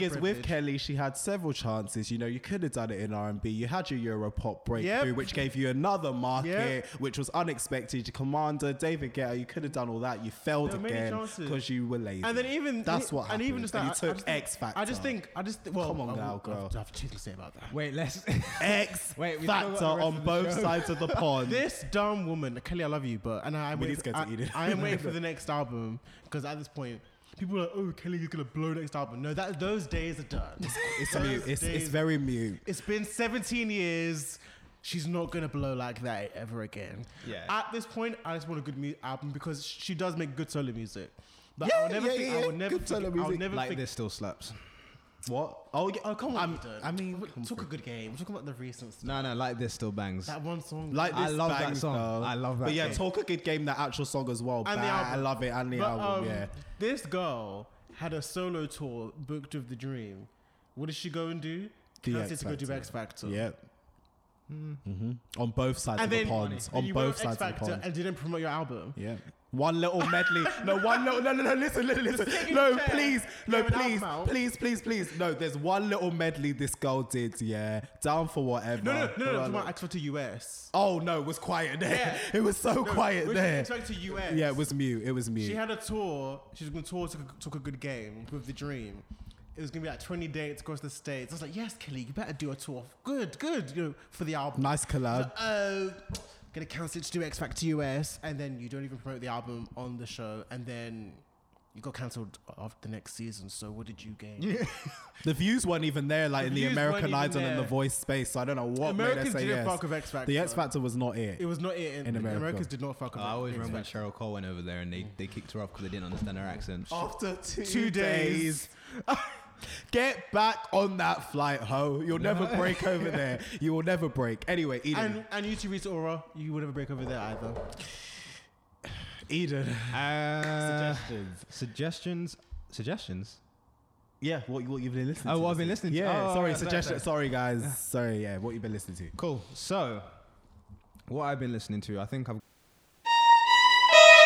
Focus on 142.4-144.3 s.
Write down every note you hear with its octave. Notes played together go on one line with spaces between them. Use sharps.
A#5
B5
D#5 E5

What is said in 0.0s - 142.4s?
is, official with. Kelly, she had several chances. You know, you could have done it in R and B. You had your Europop breakthrough, Yep. which gave you another market, Yep. which was unexpected. Your Commander, David Guetta, you could have done all that. You failed There again because you were lazy. And then even that's what happened. And even just And that, you I- I took just think- X Factor. I just think. I just. Well, Come on I, now, girl. I have two to say about that. Wait, let's. X Wait, we still Factor on both sides of the pond. This dumb woman, Kelly, I love you, but and I, I'm We waiting need to for, to I, I am waiting for the next album because at this point, people are like, "Oh, Kelly is gonna blow next album." No, that those days are done. it's Those mute. It's, it's very mute. It's been 17 years. She's not gonna blow like that ever again. Yeah. At this point, I just want a good mu- album because she does make good solo music. But Yeah, I will never yeah, think. yeah, I will never good solo think, I will music. never like think. this still slaps. What? Oh, yeah. Oh come on! I mean, come talk a good game. We're talking about the recent stuff. No, no, like this still bangs. That one song. Like I this love that song. though. I love that But yeah, song. talk a good game. That actual song as well. And the album. I love it. And the But, album. um, yeah. This girl had a solo tour booked with the Dream. What did she go and do? The Cancelled X to go do Factor. X Factor. Yeah. Hmm On both sides of the pond. On you both sides of the pond. and didn't promote your album. Yeah. One little medley. No, one little. No, no, no. Listen, listen, listen. No, please, no, an please, album out. please, please, please. No, there's one little medley this girl did. Yeah, down for whatever. No, no, no, no. no, no X Factor US. Oh no, it was quiet there. Yeah. It was so quiet Which there. X Factor US. Yeah, it was mute. It was mute. She had a tour. She was going to tour to took a good game with the dream. It was going to be like 20 dates across the states. I was like, yes, Kelly, you better do a tour. Good, good, you know, for the album. nice collab. Oh, gonna cancel it to do X Factor US, and then you don't even promote the album on the show, and then you got cancelled after the next season. So what did you gain? Yeah. The views weren't even there, like The in the American weren't even Idol and the. Voice space. So I don't know what Americans made her say didn't yes. fuck with X Factor. The X Factor was not it. It was not it in, In America. Americans did not fuck with oh, I always X remember when Factor. Cheryl Cole went over there and they, they kicked her off because they didn't understand her accent. After two, Two days. Get back on that flight, ho. You'll never break over there. You will never break. Anyway, Eden. And and you two reached Aura, you would never break over there either. Eden. Uh, Suggestions. suggestions. Suggestions. Yeah, what, what you've been listening Oh, to. what I've been listening to. Yeah, Oh, sorry, right, suggestions. right. Sorry, guys. Sorry, yeah, what you've been listening to. Cool. So, what I've been listening to, I think I've